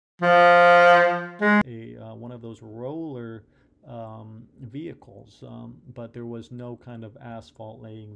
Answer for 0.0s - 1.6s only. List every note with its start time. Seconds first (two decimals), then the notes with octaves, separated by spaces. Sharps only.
0.22 F3
1.41 G#3